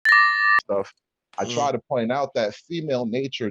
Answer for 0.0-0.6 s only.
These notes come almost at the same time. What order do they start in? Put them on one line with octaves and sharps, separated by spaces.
A6 A#6 D6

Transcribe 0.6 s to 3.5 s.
stuff, I Mm. try to point out that female nature